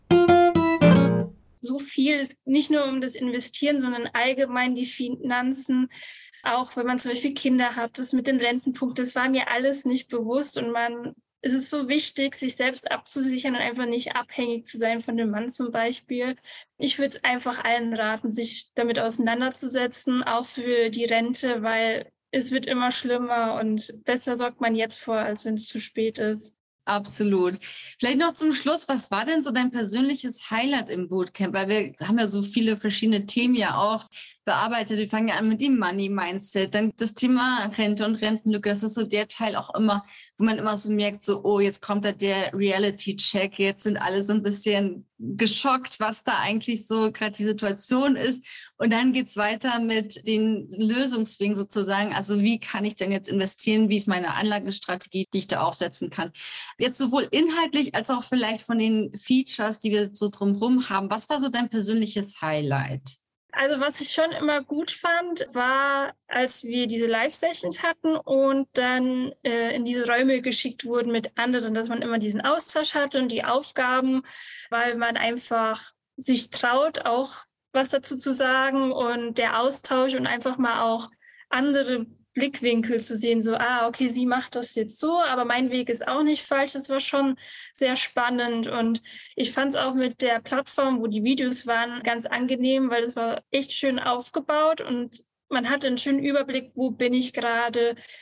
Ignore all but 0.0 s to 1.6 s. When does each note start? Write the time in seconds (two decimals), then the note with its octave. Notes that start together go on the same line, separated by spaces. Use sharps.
0.11 F4 F5
0.28 F4 F5
0.55 E4 E5
0.81 A#2 F3 G#3 D4 D5
0.91 C5
0.95 C#4 C#5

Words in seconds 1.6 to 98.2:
so viel, nicht nur um das Investieren, sondern allgemein die Finanzen. Auch wenn man zum Beispiel Kinder hat, das mit den Rentenpunkten, das war mir alles nicht bewusst und man es ist so wichtig, sich selbst abzusichern und einfach nicht abhängig zu sein von dem Mann zum Beispiel. Ich würde es einfach allen raten, sich damit auseinanderzusetzen, auch für die Rente, weil es wird immer schlimmer und besser sorgt man jetzt vor, als wenn es zu spät ist. Absolut. Vielleicht noch zum Schluss, was war denn so dein persönliches Highlight im Bootcamp? Weil wir haben ja so viele verschiedene Themen ja auch bearbeitet. Wir fangen ja an mit dem Money Mindset, dann das Thema Rente und Rentenlücke. Das ist so der Teil auch immer, wo man immer so merkt, so, oh, jetzt kommt da der Reality Check. Jetzt sind alle so ein bisschen geschockt, was da eigentlich so gerade die Situation ist. Und dann geht's weiter mit den Lösungswegen sozusagen. Also wie kann ich denn jetzt investieren? Wie ist meine Anlagestrategie, die ich da aufsetzen kann? Jetzt sowohl inhaltlich als auch vielleicht von den Features, die wir so drumherum haben. Was war so dein persönliches Highlight? Also was ich schon immer gut fand, war, als wir diese Live-Sessions hatten und dann äh, in diese Räume geschickt wurden mit anderen, dass man immer diesen Austausch hatte und die Aufgaben, weil man einfach sich traut, auch was dazu zu sagen und der Austausch und einfach mal auch andere Blickwinkel zu sehen, so, ah, okay, sie macht das jetzt so, aber mein Weg ist auch nicht falsch. Das war schon sehr spannend und ich fand es auch mit der Plattform, wo die Videos waren, ganz angenehm, weil es war echt schön aufgebaut und man hatte einen schönen Überblick, wo bin ich gerade.